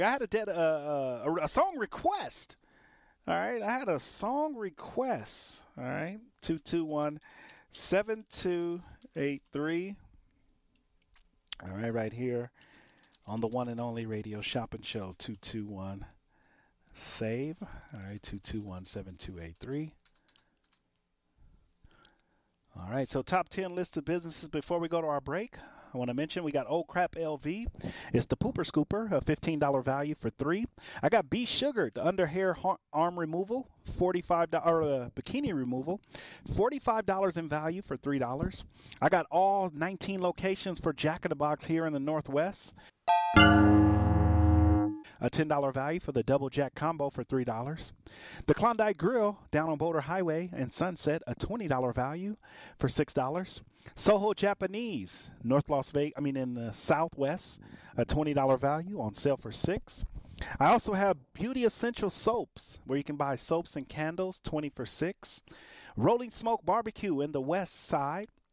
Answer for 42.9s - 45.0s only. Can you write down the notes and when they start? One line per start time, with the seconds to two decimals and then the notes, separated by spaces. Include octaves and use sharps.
43.08 F5 A5
43.36 E2 G#2 D#4 F5 F6 F#6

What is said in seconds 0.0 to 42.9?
I had a, dead, uh, uh, a, a song request. All right, I had a song request. All right, 221 7283. All right, right here on the one and only radio shopping show 221 save. All right, 221 7283. All right, so top 10 list of businesses before we go to our break. I want to mention we got Old Crap LV. It's the pooper scooper, a $15 value for three. I got B Sugar, the under hair arm removal, $45 or uh, bikini removal, $45 in value for $3. I got all 19 locations for Jack in the Box here in the Northwest,